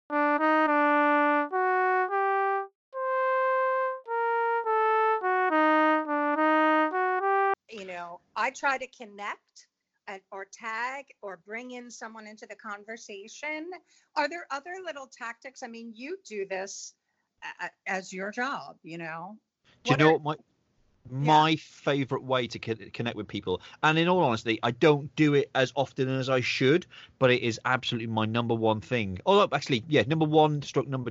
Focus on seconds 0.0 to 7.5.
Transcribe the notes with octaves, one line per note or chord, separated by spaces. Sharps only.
D4
D#4
D4
F#4
G4
C5
A#4
A4
F#4
D#4
D4
D#4
F#4
G4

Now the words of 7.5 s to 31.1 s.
you know, I try to connect or tag or bring in someone into the conversation. Are there other little tactics? I mean, you do this as your job, you know. Do you know what my my yeah. favorite way to connect with people and in all honesty i don't do it as often as i should but it is absolutely my number one thing although actually yeah number one stroke number